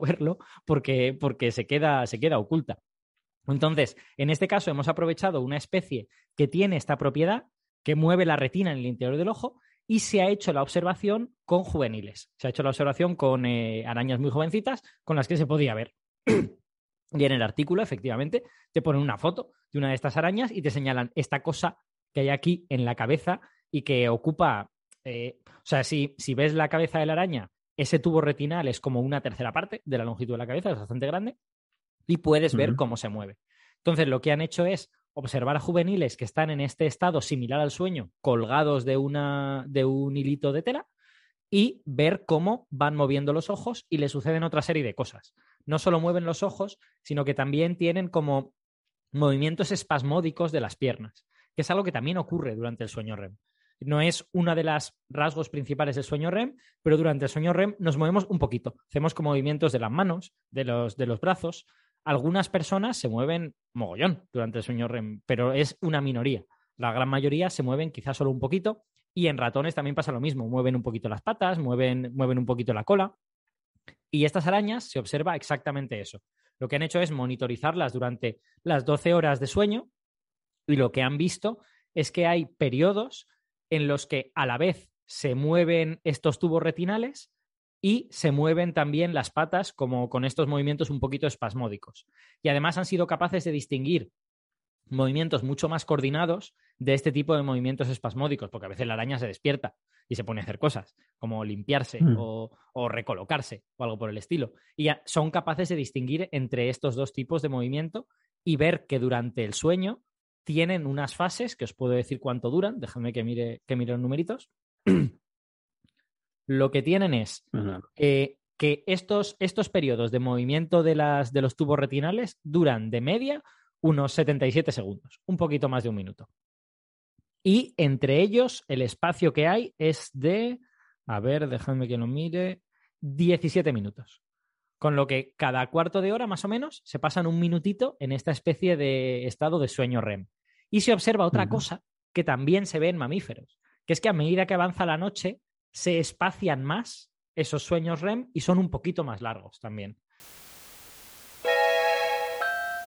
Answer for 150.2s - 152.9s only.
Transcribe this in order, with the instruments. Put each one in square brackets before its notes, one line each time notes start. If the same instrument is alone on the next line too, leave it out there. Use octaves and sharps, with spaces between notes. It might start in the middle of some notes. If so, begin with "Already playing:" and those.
[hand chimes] B4 A#6 [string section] C#5 E5 G#5
[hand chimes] F5 E6 G6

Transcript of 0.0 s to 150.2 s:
verlo porque, porque se, queda, se queda oculta. Entonces, en este caso hemos aprovechado una especie que tiene esta propiedad, que mueve la retina en el interior del ojo y se ha hecho la observación con juveniles. Se ha hecho la observación con eh, arañas muy jovencitas con las que se podía ver. y en el artículo, efectivamente, te ponen una foto de una de estas arañas y te señalan esta cosa que hay aquí en la cabeza y que ocupa, eh, o sea, si, si ves la cabeza de la araña, ese tubo retinal es como una tercera parte de la longitud de la cabeza, es bastante grande, y puedes ver cómo se mueve. Entonces, lo que han hecho es observar a juveniles que están en este estado similar al sueño, colgados de, una, de un hilito de tela, y ver cómo van moviendo los ojos y le suceden otra serie de cosas. No solo mueven los ojos, sino que también tienen como movimientos espasmódicos de las piernas, que es algo que también ocurre durante el sueño REM. No es uno de los rasgos principales del sueño REM, pero durante el sueño REM nos movemos un poquito. Hacemos como movimientos de las manos, de los, de los brazos, algunas personas se mueven mogollón durante el sueño REM, pero es una minoría. La gran mayoría se mueven quizás solo un poquito y en ratones también pasa lo mismo. Mueven un poquito las patas, mueven, mueven un poquito la cola. Y estas arañas se observa exactamente eso. Lo que han hecho es monitorizarlas durante las 12 horas de sueño y lo que han visto es que hay periodos en los que a la vez se mueven estos tubos retinales y se mueven también las patas como con estos movimientos un poquito espasmódicos. Y además han sido capaces de distinguir movimientos mucho más coordinados de este tipo de movimientos espasmódicos, porque a veces la araña se despierta y se pone a hacer cosas, como limpiarse hmm. o, o, recolocarse o algo por el estilo. Y son capaces de distinguir entre estos dos tipos de movimiento y ver que durante el sueño tienen unas fases, que os puedo decir cuánto duran, déjame que mire, que mire los numeritos. lo que tienen es que estos, estos periodos de movimiento de, las, de los tubos retinales duran de media unos 77 segundos, un poquito más de un minuto. Y entre ellos el espacio que hay es de, a ver, déjame que lo mire, 17 minutos. Con lo que cada cuarto de hora más o menos se pasan un minutito en esta especie de estado de sueño REM. Y se observa otra cosa que también se ve en mamíferos, que es que a medida que avanza la noche, se espacian más esos sueños REM y son un poquito más largos también.